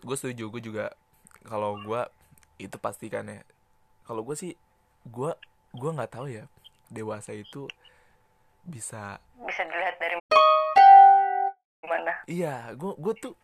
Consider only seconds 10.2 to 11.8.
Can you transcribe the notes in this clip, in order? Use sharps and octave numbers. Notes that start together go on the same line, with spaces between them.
D#5 C#6
G4 F#5